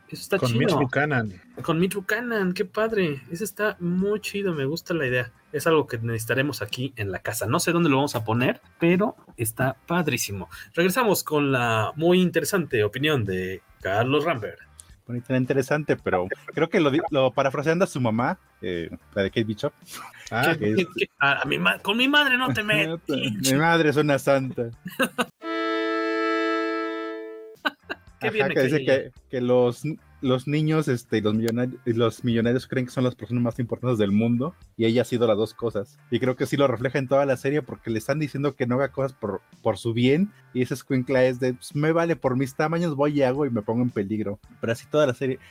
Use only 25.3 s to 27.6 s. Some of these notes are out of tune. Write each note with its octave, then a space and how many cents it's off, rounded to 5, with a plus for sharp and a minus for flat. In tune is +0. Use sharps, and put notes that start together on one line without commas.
E4 +0 A4 +0